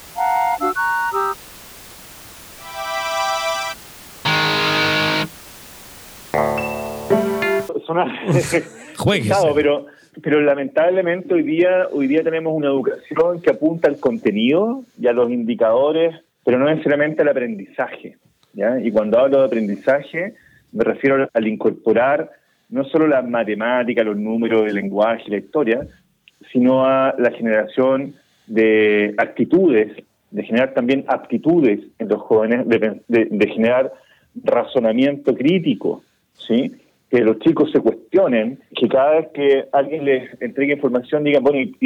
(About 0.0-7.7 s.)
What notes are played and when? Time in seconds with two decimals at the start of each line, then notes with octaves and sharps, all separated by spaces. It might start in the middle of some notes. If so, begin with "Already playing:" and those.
0.17 F5 F#5 A5 A#5
0.61 D4 F#4 F5 E6
0.76 A#5 C#6 F#6
1.12 G4 A#5 D#6 E6
2.57 E5 G5 B5 D6
4.26 D#3 G#3
6.34 D2 A2
6.58 E7
7.10 G3 A3
7.42 F4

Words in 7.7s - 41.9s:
sonar? Juegues. pero pero lamentablemente hoy día hoy día tenemos una educación que apunta al contenido y a los indicadores, pero no necesariamente al aprendizaje. ¿ya? Y cuando hablo de aprendizaje, me refiero al incorporar no solo la matemática, los números, el lenguaje, la historia, sino a la generación de actitudes, de generar también aptitudes en los jóvenes, de, de generar razonamiento crítico, ¿sí? que los chicos se que cada vez que alguien les entregue información digan, bueno, ¿y